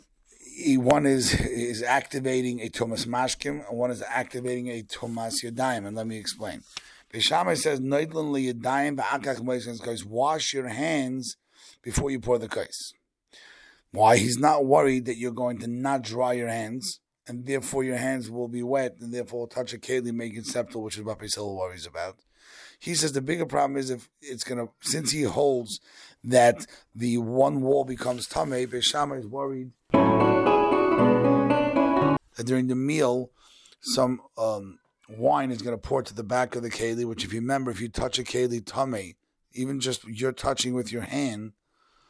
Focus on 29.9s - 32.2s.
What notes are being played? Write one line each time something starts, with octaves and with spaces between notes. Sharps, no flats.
A2 F#3 A3 C#4 E4
D4 F#4
E4 G#4
D4 F#4
E4
B2 G#3 B3 D4
C#4
D4
C#4 E4
F#4
D3 C#4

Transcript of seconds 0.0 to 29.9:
one is is activating a Tumas Mashkim, and one is activating a Tumas Yadayim. And let me explain. Beishamai says, "Noidlin liyadayim ba'akach moises Wash your hands before you pour the kais. Why? He's not worried that you're going to not dry your hands, and therefore your hands will be wet, and therefore touch a keli, make it septal, which is what Beisil worries about. He says the bigger problem is if it's gonna, since he holds that the one wall becomes tame, Beishamai is worried